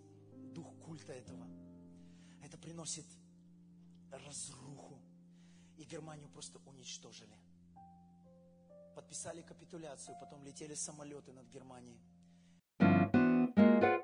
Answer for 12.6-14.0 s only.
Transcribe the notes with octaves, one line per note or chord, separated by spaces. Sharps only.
G2 D3 F3 B3 C#4 E4
E3 B3 D4 F#4 C5
G#3 A#3 D4 F4 F#4
F4 G#4 B4 C5 D5 F#5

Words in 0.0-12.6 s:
дух культа этого. Это приносит разруху. И Германию просто уничтожили. Подписали капитуляцию, потом летели самолеты над Германией.